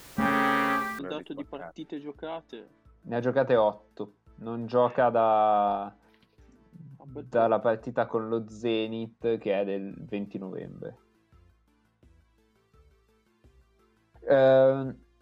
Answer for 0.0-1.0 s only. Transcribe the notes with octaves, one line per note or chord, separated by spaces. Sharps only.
C#3 A3 C4 G4 A#4 G5